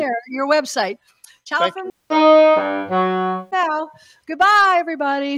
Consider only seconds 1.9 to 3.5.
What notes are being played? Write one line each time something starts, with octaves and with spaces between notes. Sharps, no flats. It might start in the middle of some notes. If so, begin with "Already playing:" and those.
D#4
G2
F#3